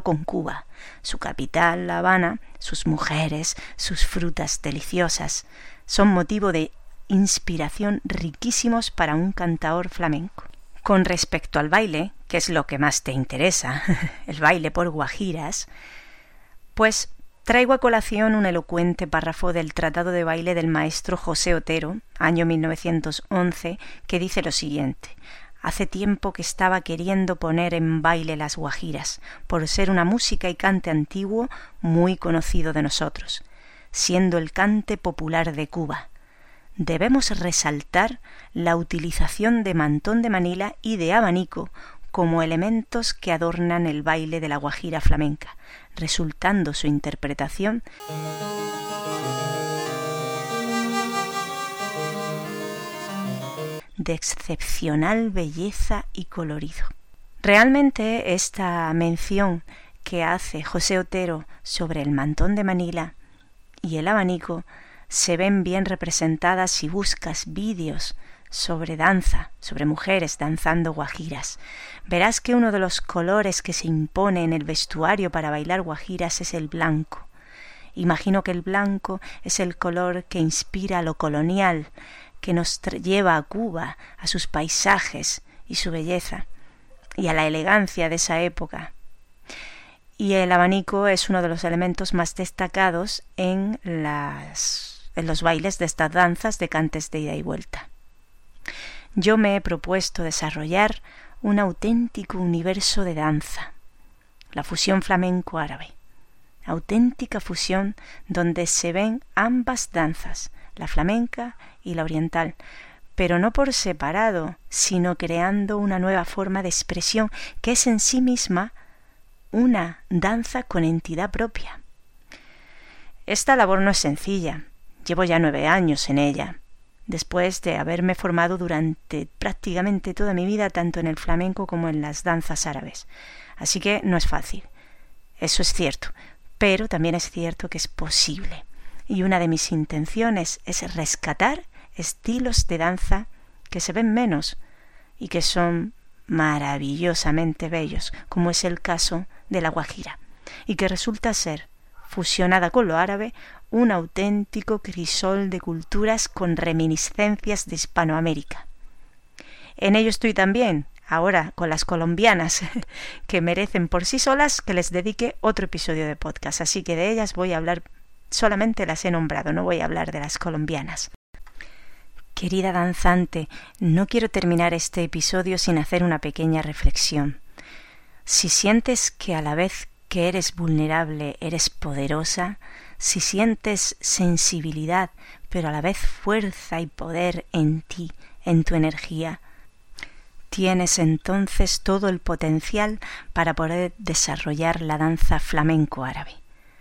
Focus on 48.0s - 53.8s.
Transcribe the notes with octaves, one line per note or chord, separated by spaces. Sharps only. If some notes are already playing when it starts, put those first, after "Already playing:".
Already playing: G#4
D#3
D#4
G#3
D#4
D#4
G#3
D#3
G4
C3 G#4
D#3
D#3
D#3
F4
C3 G4
D#3
C3
D#4
A#3
A#3
F3
A#3
F3
C#4
C#4
C#4
G#3
D#3
G#3
D#3
G4
G#3 F4
D#4
G#3
D#4
G3 G4
C3 F4
C#4 D#4
D#3 F4